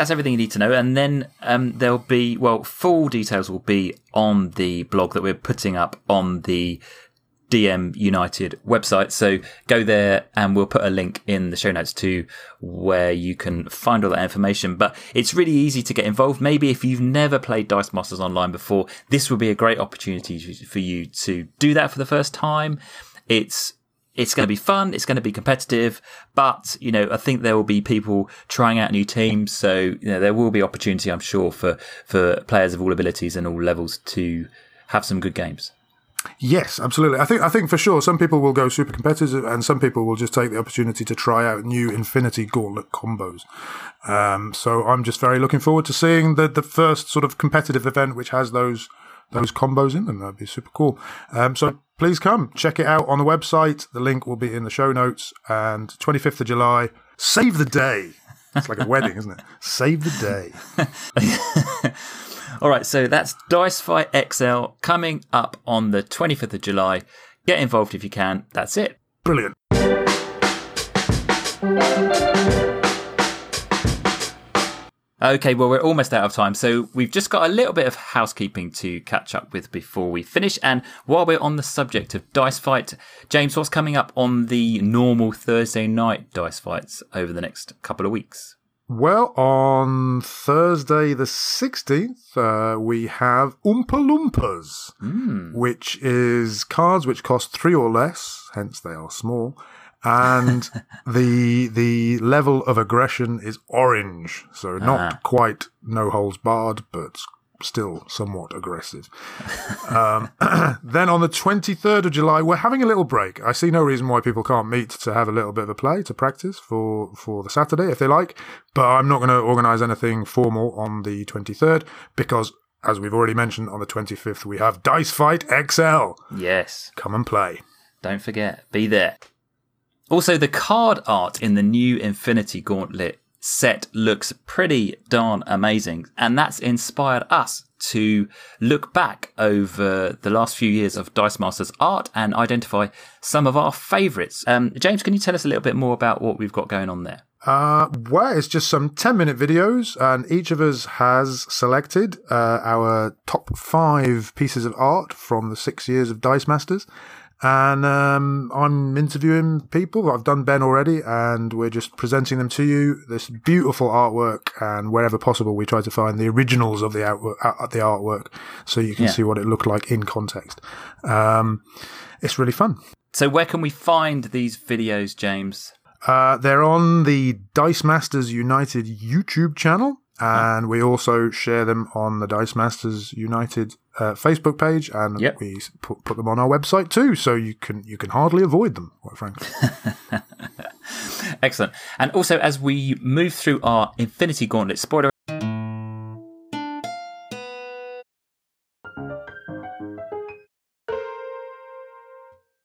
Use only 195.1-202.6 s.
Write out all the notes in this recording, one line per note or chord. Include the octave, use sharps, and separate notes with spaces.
D#3
A2
D4
F5
B3
F6
C#2
D5
G6
G#1
F#5
G#2
E5
G#4
D#7
A4 A#4 C5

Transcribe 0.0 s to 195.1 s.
that's everything you need to know. And then um, there'll be, well, full details will be on the blog that we're putting up on the DM United website. So go there and we'll put a link in the show notes to where you can find all that information. But it's really easy to get involved. Maybe if you've never played Dice Masters online before, this would be a great opportunity for you to do that for the first time. It's it's going to be fun. It's going to be competitive, but you know, I think there will be people trying out new teams. So you know, there will be opportunity, I'm sure, for for players of all abilities and all levels to have some good games. Yes, absolutely. I think I think for sure some people will go super competitive, and some people will just take the opportunity to try out new Infinity Gauntlet combos. Um, so I'm just very looking forward to seeing the the first sort of competitive event which has those those combos in them. That'd be super cool. Um, so please come check it out on the website. The link will be in the show notes. And 25th of July, save the day. It's like a wedding, isn't it? Save the day. All right, so that's Dice Fight XL coming up on the 25th of July. Get involved if you can. That's it. Brilliant. Okay, well, we're almost out of time, so we've just got a little bit of housekeeping to catch up with before we finish. And while we're on the subject of dice fight, James, what's coming up on the normal Thursday night dice fights over the next couple of weeks? Well, on Thursday the 16th, uh, we have Oompa Loompas, Mm. which is cards which cost three or less, hence they are small. And the the level of aggression is orange, so not Ah. quite no holes barred, but still somewhat aggressive. um, then on the 23rd of July, we're having a little break. I see no reason why people can't meet to have a little bit of a play to practice for, for the Saturday if they like. But I'm not going to organise anything formal on the 23rd because, as we've already mentioned, on the 25th, we have Dice Fight XL. Yes. Come and play. Don't forget, be there. Also, the card art in the new Infinity Gauntlet set looks pretty darn amazing, and that's inspired us to look back over the last few years of Dice Masters art and identify some of our favourites. Um, James, can you tell us a little bit more about what we've got going on there? Uh, well, it's just some 10 minute videos, and each of us has selected uh, our top five pieces of art from the six years of Dice Masters. And um, I'm interviewing people. I've done Ben already, and we're just presenting them to you. This beautiful artwork, and wherever possible, we try to find the originals of the artwork, uh, the artwork, so you can Yeah. see what it looked like in context. Um, it's really fun. So, where can we find these videos, James? Uh, they're on the Dice Masters United YouTube channel, and we also share them on the Dice Masters United uh, Facebook page, and Yep. we put, put them on our website too. So you can you can hardly avoid them, quite frankly. Excellent. And also, as we move through our Infinity Gauntlet spoiler